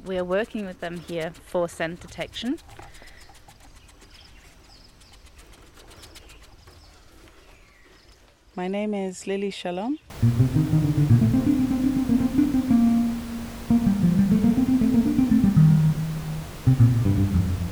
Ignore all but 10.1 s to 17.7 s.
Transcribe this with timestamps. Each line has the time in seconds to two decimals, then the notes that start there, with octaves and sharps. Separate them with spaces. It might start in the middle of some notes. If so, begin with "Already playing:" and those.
10.23 A#2
10.40 C3
10.56 D#3
10.73 D#3
10.84 D3
10.97 D3
11.10 A#2
11.21 A3
11.34 C4
11.47 D4
11.59 C4
11.71 C4
11.84 D4
11.97 C4
12.09 A#3
12.20 C4
12.38 D4
12.54 C4
12.71 A#3
13.70 A#3
13.86 G3
14.03 F3
14.19 G3
14.32 A3
14.44 A#3
14.57 C4
14.68 C4
14.81 A3
14.94 A#3
15.06 D4
15.18 C4
15.31 A3
15.44 G3
15.56 D#3
16.67 C3
16.80 A#2
17.05 G2
17.18 G2
17.34 F2